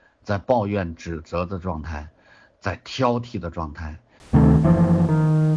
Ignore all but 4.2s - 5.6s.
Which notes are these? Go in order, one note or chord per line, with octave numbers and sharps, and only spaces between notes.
D2 C3 D#3 A3
F#1 E3 F3
D#3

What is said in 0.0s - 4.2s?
在抱怨指责的状态，在挑剔的状态，